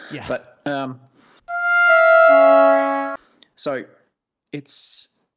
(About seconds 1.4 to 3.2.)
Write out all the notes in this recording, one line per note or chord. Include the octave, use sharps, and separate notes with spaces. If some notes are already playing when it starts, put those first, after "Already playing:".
F5
E5
C#4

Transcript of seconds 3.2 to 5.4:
so it's